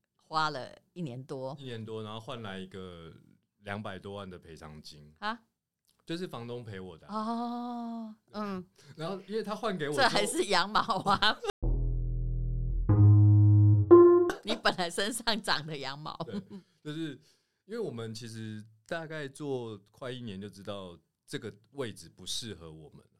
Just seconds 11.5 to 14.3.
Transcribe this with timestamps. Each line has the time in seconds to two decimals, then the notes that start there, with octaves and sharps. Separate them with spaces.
11.63 E1
12.89 G#2
13.91 F4